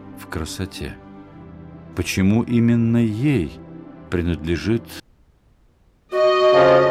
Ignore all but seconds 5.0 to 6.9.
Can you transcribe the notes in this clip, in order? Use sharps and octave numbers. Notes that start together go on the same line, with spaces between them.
F#4 D#5
F2 C#3 F3